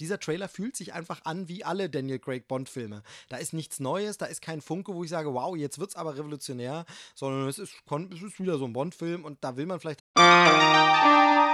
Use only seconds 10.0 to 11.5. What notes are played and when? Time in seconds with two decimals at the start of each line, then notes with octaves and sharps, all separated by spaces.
10.17 F3 D6
10.31 D#6
10.45 D#3 D6
10.60 A#5
10.74 G5
10.94 A5
11.03 D4
11.13 G5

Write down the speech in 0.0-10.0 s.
Dieser Trailer fühlt sich einfach an wie alle Daniel Craig Bond-Filme. Da ist nichts Neues, da ist kein Funke, wo ich sage, wow, jetzt wird's aber revolutionär, sondern es ist, es ist wieder so ein Bond-Film und da will man vielleicht